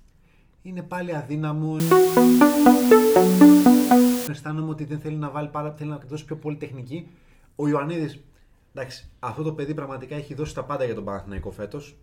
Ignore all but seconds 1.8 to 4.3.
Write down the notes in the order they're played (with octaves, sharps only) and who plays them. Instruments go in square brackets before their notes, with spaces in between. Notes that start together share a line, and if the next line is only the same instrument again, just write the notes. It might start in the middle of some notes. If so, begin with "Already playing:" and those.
Already playing: [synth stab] E3
F#4
B3
D4
B3
A4
F#3
D4
B3
B3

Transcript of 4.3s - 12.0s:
Αισθάνομαι ότι δεν θέλει να βάλει πάρα, θέλει να δώσει πιο πολύ τεχνική. Ο Ιωαννίδης, εντάξει, αυτό το παιδί πραγματικά έχει δώσει τα πάντα για τον Παναθηναϊκό φέτος.